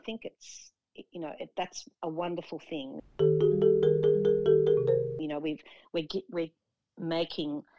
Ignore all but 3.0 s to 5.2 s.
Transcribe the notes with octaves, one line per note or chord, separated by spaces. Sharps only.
D#3 G4 A4
F#4 G#4
G3
G4 A4
D#3 G#4 A#4
G#4 A#4
G3
G#4 A#4
D#3 G4 A4
G#4 A#4
C3
A#4 C5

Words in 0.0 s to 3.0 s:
think it's you know it, that's a wonderful thing.